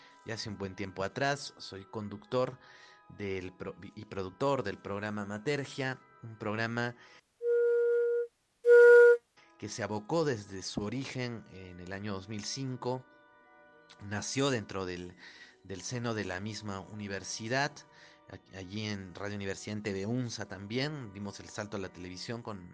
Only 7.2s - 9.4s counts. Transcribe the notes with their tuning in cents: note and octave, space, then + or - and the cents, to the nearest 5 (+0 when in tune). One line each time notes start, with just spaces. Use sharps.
A#4 +30
A#4 +45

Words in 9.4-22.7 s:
que se abocó desde su origen en el año 2005, nació dentro del, seno de la misma universidad, allí en Radio Universidad en TV UNSA también, dimos el salto a la televisión con